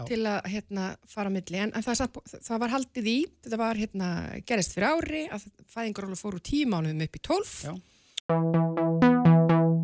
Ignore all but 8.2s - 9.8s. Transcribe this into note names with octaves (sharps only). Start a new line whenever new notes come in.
E3
E3
E3
B3
E3
E3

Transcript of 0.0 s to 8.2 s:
til að hérna, fara á milli, en, en það, er samt, það var haldið í, þetta var hérna, gerist fyrir ári, að fæðingaróla fór úr tíu mánuðum upp í tólf Já.